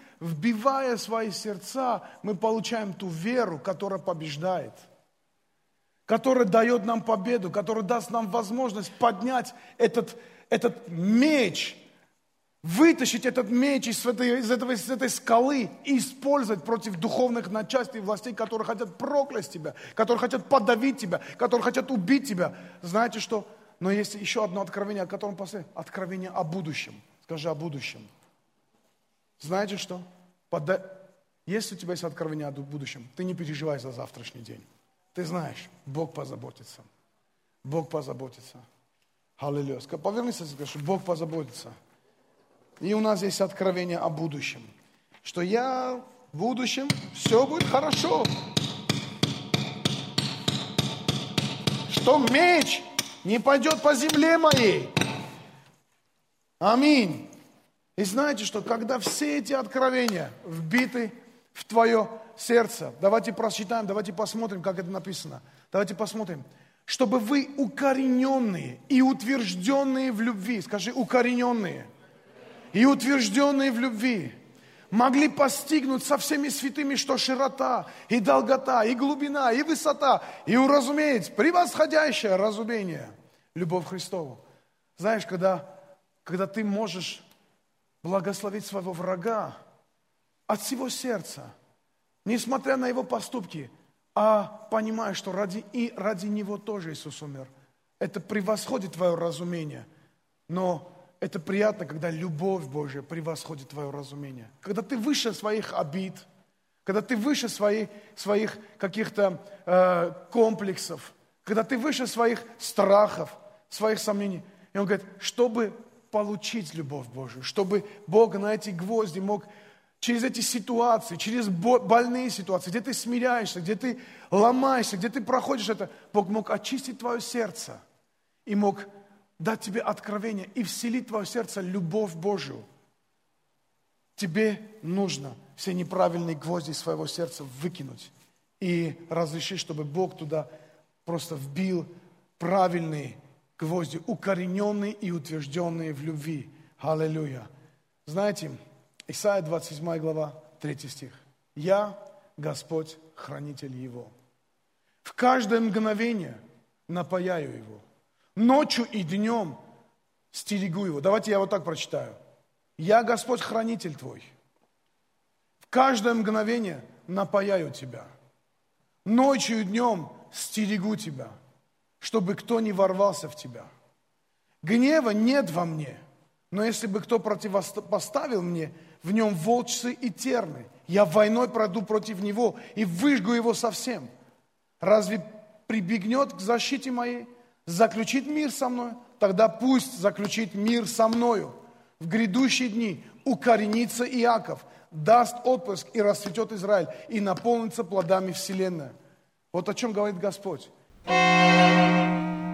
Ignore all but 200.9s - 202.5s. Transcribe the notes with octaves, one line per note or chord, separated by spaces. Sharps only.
F3 D#4 F#4 C5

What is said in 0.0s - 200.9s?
вбивая свои сердца, мы получаем ту веру, которая побеждает, которая дает нам победу, которая даст нам возможность поднять этот, этот меч, вытащить этот меч из этой, из, этого, из этой скалы и использовать против духовных начальств и властей, которые хотят проклясть тебя, которые хотят подавить тебя, которые хотят убить тебя. Знаете что? Но есть еще одно откровение, о котором после откровение о будущем. Скажи о будущем. Знаете что? Пода... Если у тебя есть откровение о будущем, ты не переживай за завтрашний день. Ты знаешь, Бог позаботится. Бог позаботится. Аллилуйя. Повернись скажи, Бог позаботится. И у нас есть откровение о будущем. Что я в будущем, все будет хорошо. Что меч не пойдет по земле моей. Аминь. И знаете, что когда все эти откровения вбиты в твое сердце, давайте прочитаем, давайте посмотрим, как это написано. Давайте посмотрим. Чтобы вы укорененные и утвержденные в любви, скажи, укорененные– и утвержденные в любви, могли постигнуть со всеми святыми, что широта, и долгота, и глубина, и высота, и уразуметь превосходящее разумение, любовь Христову. Знаешь, когда, когда ты можешь благословить своего врага от всего сердца, несмотря на его поступки, а понимая, что ради, и ради него тоже Иисус умер. Это превосходит твое разумение. Но это приятно, когда любовь Божья превосходит твое разумение. Когда ты выше своих обид, когда ты выше своих, своих каких-то э, комплексов, когда ты выше своих страхов, своих сомнений. И он говорит, чтобы получить любовь Божию, чтобы Бог на эти гвозди мог через эти ситуации, через больные ситуации, где ты смиряешься, где ты ломаешься, где ты проходишь это, Бог мог очистить твое сердце и мог дать тебе откровение и вселить в твое сердце любовь Божию. Тебе нужно все неправильные гвозди своего сердца выкинуть и разрешить, чтобы Бог туда просто вбил правильные гвозди, укорененные и утвержденные в любви. Аллилуйя. Знаете, Исайя 27 глава, 3 стих. «Я, Господь, хранитель его. В каждое мгновение напаяю его, Ночью и днем стерегу его. Давайте я вот так прочитаю. Я Господь хранитель твой. В каждое мгновение напаяю тебя. Ночью и днем стерегу тебя, чтобы кто не ворвался в тебя. Гнева нет во мне, но если бы кто противопоставил мне, в нем волчцы и терны, я войной пройду против него и выжгу его совсем. Разве прибегнет к защите моей? заключит мир со мной, тогда пусть заключит мир со мною. В грядущие дни укоренится Иаков, даст отпуск и расцветет Израиль, и наполнится плодами вселенная. Вот о чем говорит Господь.